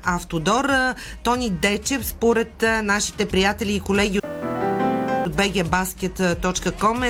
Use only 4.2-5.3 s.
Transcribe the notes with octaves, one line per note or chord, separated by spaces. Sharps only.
E2 D4
B2 E4
F#4
E2 G3 G4
A3 C4 C5
E2
C4 C5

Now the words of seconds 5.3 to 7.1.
от bgbasket.com